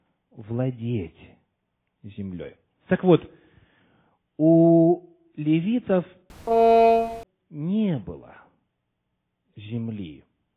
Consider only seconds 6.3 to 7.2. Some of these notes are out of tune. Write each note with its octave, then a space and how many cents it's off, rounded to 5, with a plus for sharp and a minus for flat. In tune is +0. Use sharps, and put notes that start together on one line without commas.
A#3 -35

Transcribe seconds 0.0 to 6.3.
владеть землей. Так вот, у левитов